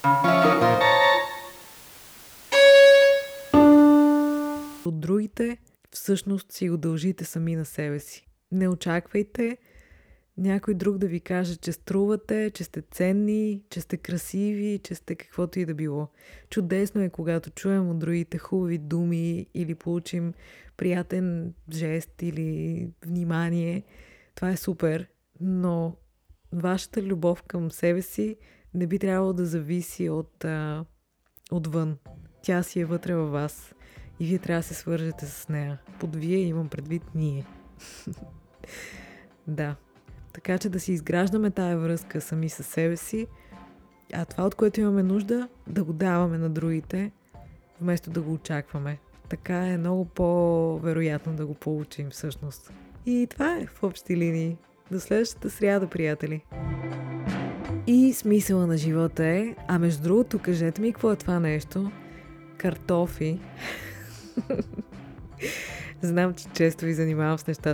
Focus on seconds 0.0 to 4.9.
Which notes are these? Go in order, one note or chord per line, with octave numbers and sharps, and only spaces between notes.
C#3
F3 C#4 C#5 E5
F#3 D#4 A#4
A#2 D#4 F4 C5
C#5 A5 A#5
C#5
D4